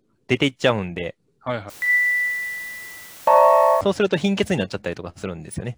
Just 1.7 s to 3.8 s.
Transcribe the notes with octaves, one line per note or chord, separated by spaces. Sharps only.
B6
C5 D5 E5 A5 A#5 C#6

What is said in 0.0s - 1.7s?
出ていっちゃうんで、はいはい。